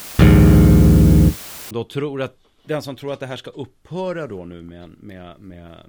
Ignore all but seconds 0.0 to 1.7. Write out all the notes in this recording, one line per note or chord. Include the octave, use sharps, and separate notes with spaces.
A#1 D#2 G#2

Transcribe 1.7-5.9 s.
då tror att den som tror att det här ska upphöra då nu med, med, med,